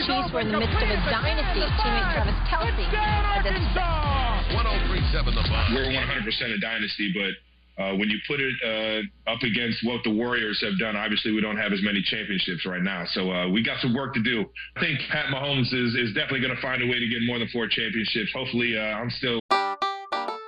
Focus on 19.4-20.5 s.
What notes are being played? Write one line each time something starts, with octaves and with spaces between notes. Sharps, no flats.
G3 D4 G4
G4
G3 A#3 D4 G4
A4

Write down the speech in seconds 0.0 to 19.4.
Chiefs were in the midst of a dynasty, teammate Travis Kelce had this 1037 The Buzz. We're 100% a dynasty, but uh, when you put it uh, up against what the Warriors have done, obviously we don't have as many championships right now. So uh, we got some work to do. I think Pat Mahomes is, is definitely going to find a way to get more than four championships. Hopefully, uh, I'm still